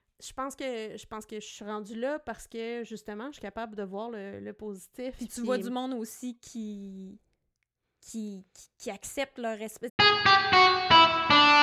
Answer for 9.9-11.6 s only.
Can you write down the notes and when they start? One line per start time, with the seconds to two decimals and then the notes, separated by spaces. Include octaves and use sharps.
10.00 G#4
10.26 G4
10.53 F#4
10.91 E4
11.30 D4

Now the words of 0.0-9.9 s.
je pense que je pense que je suis rendue là parce que justement, je suis capable de voir le, le positif. Puis tu vois du monde aussi qui. Qui, qui, qui accepte leur respect.